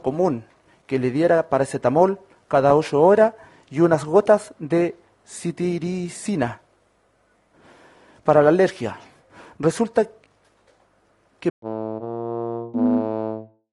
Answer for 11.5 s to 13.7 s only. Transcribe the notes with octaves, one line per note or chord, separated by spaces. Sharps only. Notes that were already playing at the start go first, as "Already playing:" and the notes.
A2
A#2
A2 B3